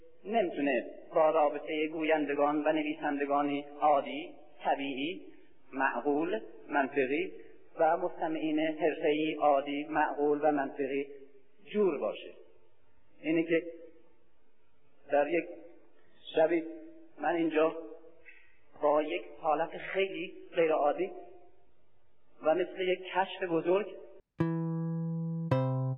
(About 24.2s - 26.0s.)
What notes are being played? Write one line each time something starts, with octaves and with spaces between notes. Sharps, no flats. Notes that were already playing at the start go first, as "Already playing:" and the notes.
E3
C3 C5 B5